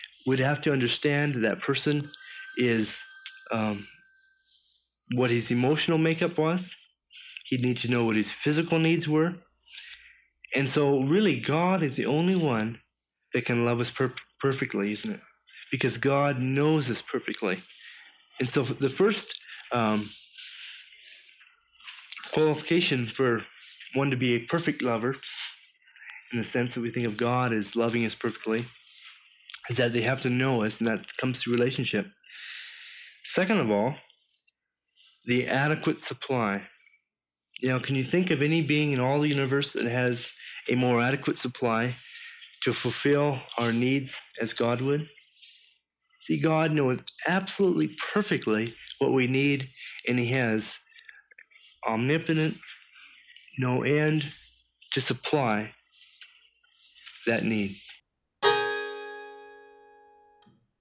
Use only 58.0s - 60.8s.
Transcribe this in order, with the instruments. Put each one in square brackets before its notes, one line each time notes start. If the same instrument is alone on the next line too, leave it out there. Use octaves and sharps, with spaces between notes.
[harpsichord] C#4 G#4 A#4 G5 A#5